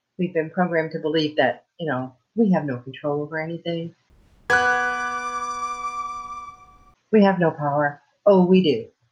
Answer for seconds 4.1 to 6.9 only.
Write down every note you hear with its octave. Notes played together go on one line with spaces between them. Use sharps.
B3 D6 F#6 G#6